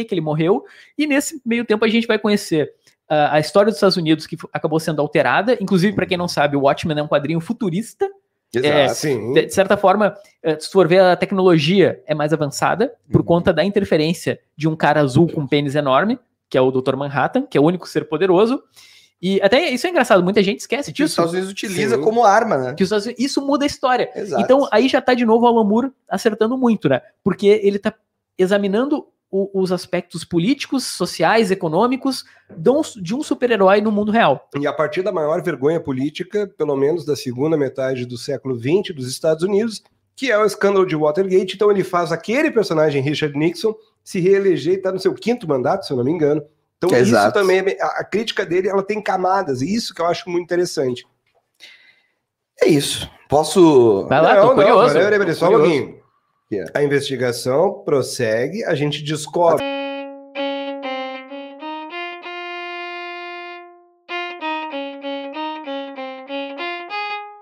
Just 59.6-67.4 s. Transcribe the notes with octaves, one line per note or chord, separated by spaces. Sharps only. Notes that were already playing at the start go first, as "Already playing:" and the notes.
Already playing: C#4
C#4
C4
C#4
D#4
F4
F4
F4
D#4
C#4
C#4
D#4
C#4
C4
C#4
F4
G#4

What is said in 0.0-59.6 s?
que ele morreu, e nesse meio tempo a gente vai conhecer ah, a história dos Estados Unidos, que acabou sendo alterada. Inclusive, para quem não sabe, o Watchmen é um quadrinho futurista. Exato. É, Sim. De, de certa forma, eh, se for ver, a tecnologia é mais avançada por Uhum. conta da interferência de um cara azul com um pênis enorme, que é o Dr. Manhattan, que é o único ser poderoso. E até isso é engraçado, muita gente esquece Que os disso. Estados Unidos utiliza Sim. como arma, né? Que os Estados Unidos- isso muda a história. Exato. Então, aí já tá de novo o Alan Moore acertando muito, né? Porque ele tá examinando o- os aspectos políticos, sociais, econômicos de um, um super-herói no mundo real. E a partir da maior vergonha política, pelo menos da segunda metade do século XX dos Estados Unidos, que é o escândalo de Watergate. Então ele faz aquele personagem, Richard Nixon, se reeleger e está no seu quinto mandato, se eu não me engano. Então isso Exato. também, é a, crítica dele, ela tem camadas, e isso que eu acho muito interessante. É isso. Posso. Vai lá, tô curioso. peraí, peraí, só um pouquinho. A investigação prossegue, a gente descobre...